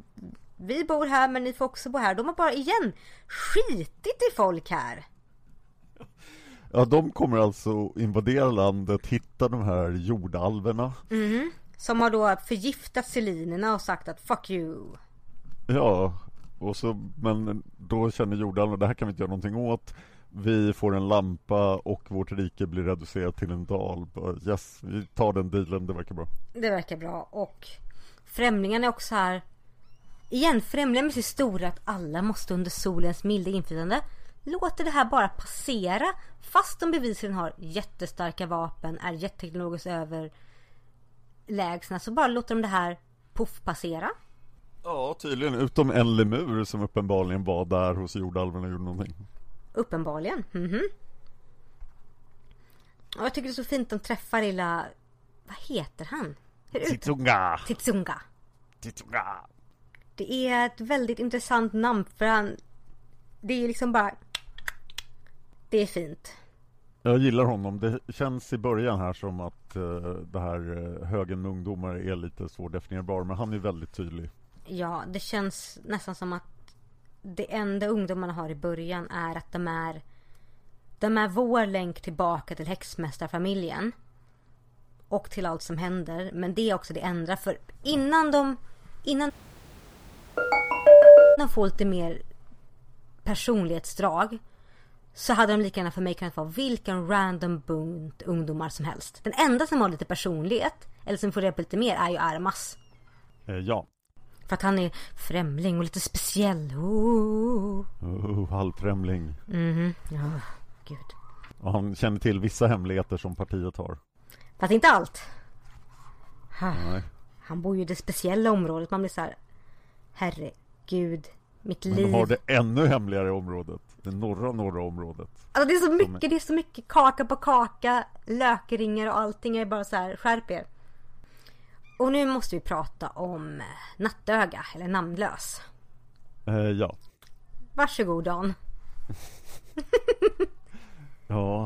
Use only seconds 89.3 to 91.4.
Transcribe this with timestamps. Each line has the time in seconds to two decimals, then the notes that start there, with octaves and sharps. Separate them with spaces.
90.38 B4
90.52 G#5
90.71 B5
90.86 D5
91.02 D5
91.17 B4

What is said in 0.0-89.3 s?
vi bor här men ni får också bo här. De har bara igen skitit i folk här. Ja, de kommer alltså invadera landet, hitta de här jordalverna. Som har då förgiftat selinerna och sagt att fuck you. Ja, och så, men då känner jordalverna, det här kan vi inte göra någonting åt. Vi får en lampa och vårt rike blir reducerat till en dal. Bara, Yes, vi tar den dealen, det verkar bra. Det verkar bra och främlingarna är också här. Igen, främlingar är så stora att alla måste under solens milda inflytande låter det här bara passera fast de bevisligen har jättestarka vapen, är jätteteknologiskt överlägsna så bara låter de det här poff passera. Ja, tydligen. Utom en lemur som uppenbarligen var där hos jordalverna och gjorde någonting. Uppenbarligen. Mhm. Och jag tycker det är så fint de träffar lilla... Vad heter han? Hur Titsunga! Titsunga. Titsunga! Det är ett väldigt intressant namn för han... Det är liksom bara... Det är fint. Jag gillar honom. Det känns i början här som att eh, det här uh, högen med ungdomar är lite svårdefinierbar, men han är väldigt tydlig. Ja, det känns nästan som att det enda ungdomarna har i början är att de är... De är vår länk tillbaka till häxmästarfamiljen. Och till allt som händer. Men det är också det enda. För innan de, innan